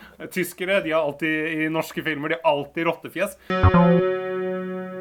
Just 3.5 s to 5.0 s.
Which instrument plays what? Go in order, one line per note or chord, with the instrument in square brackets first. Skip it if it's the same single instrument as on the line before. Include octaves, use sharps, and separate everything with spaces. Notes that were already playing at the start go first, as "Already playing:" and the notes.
Already playing: [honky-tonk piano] F#3
[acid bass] F#2
F3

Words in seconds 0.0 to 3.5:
Tyskere de har alltid, i norske filmer de har alltid rottefjes.